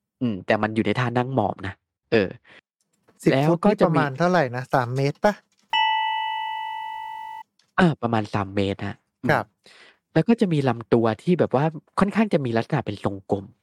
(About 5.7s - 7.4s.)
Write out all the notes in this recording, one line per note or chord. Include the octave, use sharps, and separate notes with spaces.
A5 A#5 B6 E7 F#7